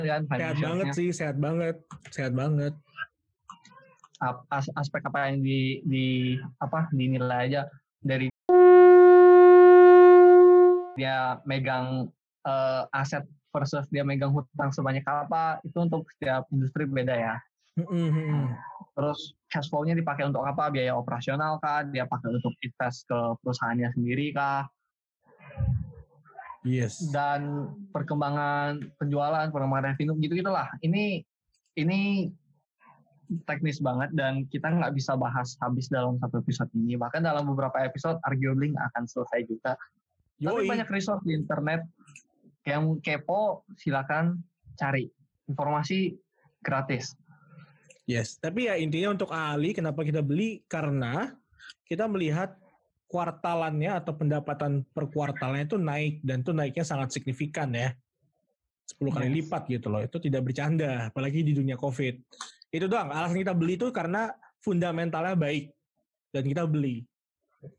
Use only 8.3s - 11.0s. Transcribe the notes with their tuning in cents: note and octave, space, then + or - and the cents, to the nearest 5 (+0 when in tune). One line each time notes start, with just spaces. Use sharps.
F4 +45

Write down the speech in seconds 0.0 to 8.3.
kan Sehat banget sih, sehat banget. Sehat banget. As- aspek apa yang di, di apa dinilai aja dari